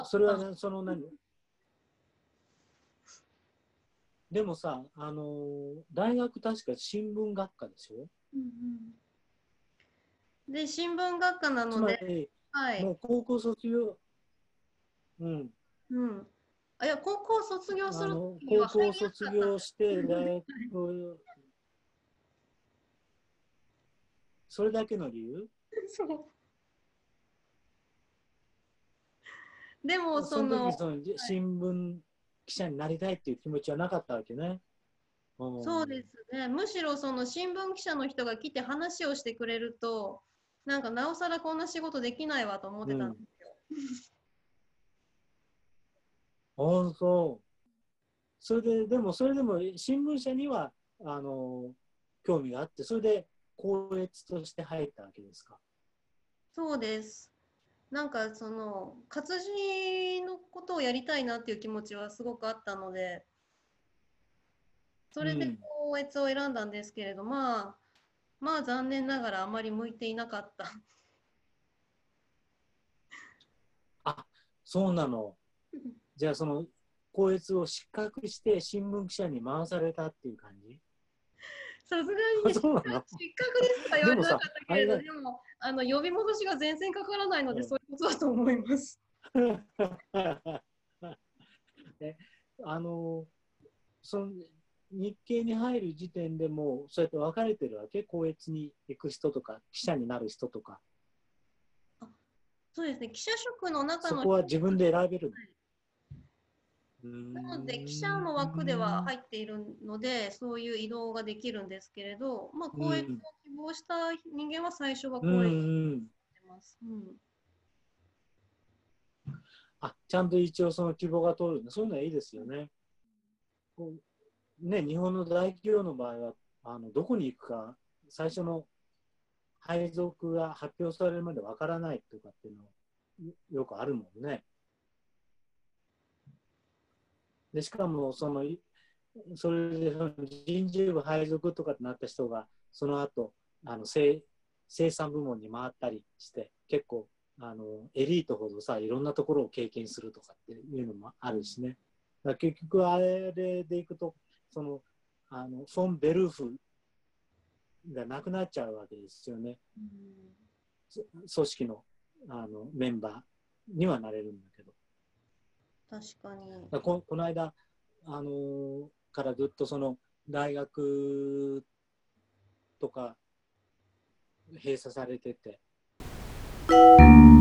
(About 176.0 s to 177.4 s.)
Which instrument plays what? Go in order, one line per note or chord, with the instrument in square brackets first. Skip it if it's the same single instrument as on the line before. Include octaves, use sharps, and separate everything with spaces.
[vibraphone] E4 B4 F#5
[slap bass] D2 [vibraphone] A#3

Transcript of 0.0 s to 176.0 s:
そそれはね、その何？でもさ、あのー大学確か新聞学科でしょ？うんうん。で、新聞学科なつので、はい。もう高校卒業、うん、うん。あ、いや、高校卒業する高校卒業して 大学を、それだけの理由？そう。でも、そそのその新聞記者になりたいっていう気持ちはなかったわけね。んそうですね。むしろその新聞記者の人が来て話をしてくれると、なんかなおさらこんな仕事できないわと思ってたんですよ。ああ、そう。それで、でも、それでも、新聞社には、あの、興味があって、それで、校閲として入ったわけですか？そうです。なんかその活字のことをやりたいなっていう気持ちはすごくあったので、それでうん校閲を選んだんですけれど、まあ、まあ残念ながらあまり向いていなかった。あ、そうなの。じゃあ、その、校閲を失格して、新聞記者に回されたっていう感じ？さすがに失格ですとか言われなかったけれど、ででもあの呼び戻しが全然かからないので、うん。そういうことだと思います。えあの、その日系に入る時点でもうそうやって分かれてるわけ？校閲に行く人とか記者になる人とか。そうですね、記者職の中のそこは自分で選べるの、なので、記者の枠では入っているので、そういう移動ができるんですけれど、まあ、公演を希望した人間は最初は公演をしてます。うん、あちゃんと一応その希望が通るんそういうのはいいですよね。ね、日本の大企業の場合は、あのどこに行くか、最初の配属が発表されるまでわからないとかっていうのよくあるもんね。でしかもそのそれで人事部配属とかってなった人がその後あの生生産部門に回ったりして結構あのエリートほどさいろんなところを経験するとかっていうのもあるしねだ結局あれでいくとそのあのフォン・ベルーフがなくなっちゃうわけですよね。うん、組織のあのメンバーにはなれるんだけど。確かに。ここの間、あのー、からずっとその大学とか閉鎖されてて、